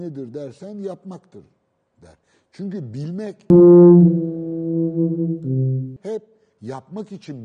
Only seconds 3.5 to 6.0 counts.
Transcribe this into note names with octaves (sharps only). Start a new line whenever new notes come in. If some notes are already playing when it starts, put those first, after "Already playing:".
Already playing: F3
E3
C3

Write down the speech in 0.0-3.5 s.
nedir dersen yapmaktır der. Çünkü bilmek